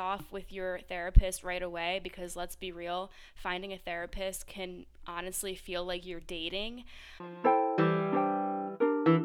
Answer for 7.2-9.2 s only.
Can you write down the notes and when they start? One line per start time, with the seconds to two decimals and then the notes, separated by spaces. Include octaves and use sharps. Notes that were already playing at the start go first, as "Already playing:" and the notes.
Already playing: F3
7.44 E4 A4 C5 G5
7.78 E3 G3
8.12 D4 G4 C5 G5
8.80 D4 G4 A#4
9.06 E3